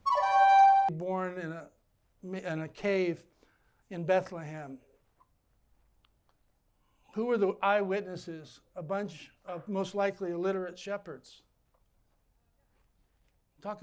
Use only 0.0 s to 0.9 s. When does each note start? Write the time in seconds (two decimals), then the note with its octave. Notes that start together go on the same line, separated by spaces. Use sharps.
0.06 C#6
0.11 B5
0.16 D5
0.21 G5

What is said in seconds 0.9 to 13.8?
born in a, in a cave in Bethlehem? Who were the eyewitnesses? A bunch of most likely illiterate shepherds. Talk